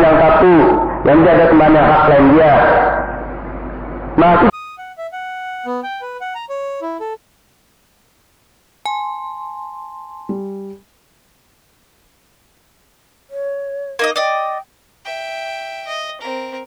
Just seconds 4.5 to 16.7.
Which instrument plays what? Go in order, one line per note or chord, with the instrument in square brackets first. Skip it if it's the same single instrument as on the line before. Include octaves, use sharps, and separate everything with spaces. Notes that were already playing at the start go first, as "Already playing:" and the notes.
[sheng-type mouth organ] D#6
F#5
E5
F#5
B3
G5
B4
F#5
A#5
C#5
E4
A4
[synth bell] G#5 [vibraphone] A5 C6
[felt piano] G3
[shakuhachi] C#5
[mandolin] A#3 D#4 D#5
[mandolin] D5 D#5 [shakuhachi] G5
[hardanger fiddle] E5 G5
D#5
C4 A#4